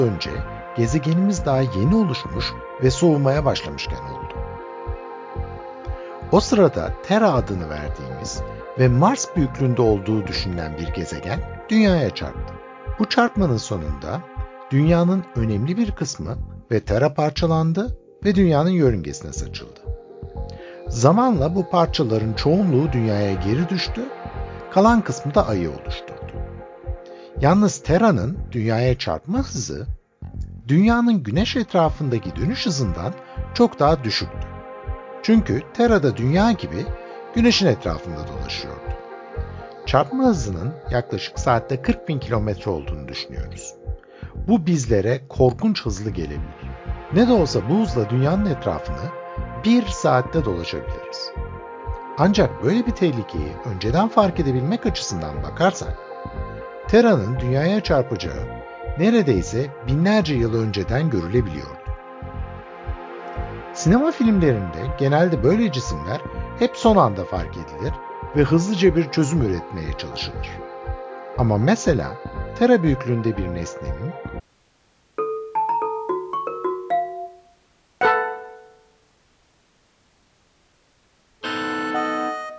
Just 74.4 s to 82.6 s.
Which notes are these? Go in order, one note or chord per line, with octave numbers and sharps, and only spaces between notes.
A4
A5
A#5
A4
F#4
C#6
A#4
F#4
F5
A4 B4 F#5
B3 D#4 A4 C5 F#6
D#5 F#5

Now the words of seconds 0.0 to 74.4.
önce gezegenimiz daha yeni oluşmuş ve soğumaya başlamışken oldu. O sırada Terra adını verdiğimiz ve Mars büyüklüğünde olduğu düşünülen bir gezegen Dünya'ya çarptı. Bu çarpmanın sonunda Dünya'nın önemli bir kısmı ve Terra parçalandı ve Dünya'nın yörüngesine saçıldı. Zamanla bu parçaların çoğunluğu Dünya'ya geri düştü, kalan kısmı da Ay'ı oluşturdu. Yalnız Terra'nın Dünya'ya çarpma hızı, Dünya'nın Güneş etrafındaki dönüş hızından çok daha düşüktü. Çünkü Terra'da Dünya gibi Güneş'in etrafında dolaşıyordu. Çarpma hızının yaklaşık saatte 40 bin kilometre olduğunu düşünüyoruz. Bu bizlere korkunç hızlı gelebilir. Ne de olsa bu hızla dünyanın etrafını bir saatte dolaşabiliriz. Ancak böyle bir tehlikeyi önceden fark edebilmek açısından bakarsak, Terra'nın dünyaya çarpacağı neredeyse binlerce yıl önceden görülebiliyordu. Sinema filmlerinde genelde böyle cisimler hep son anda fark edilir ve hızlıca bir çözüm üretmeye çalışılır. Ama mesela Terra büyüklüğünde bir nesnenin